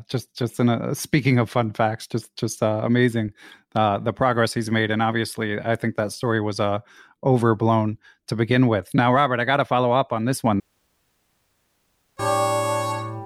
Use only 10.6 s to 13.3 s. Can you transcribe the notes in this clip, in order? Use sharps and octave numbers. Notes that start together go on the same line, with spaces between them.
A2 G3 D4 C#5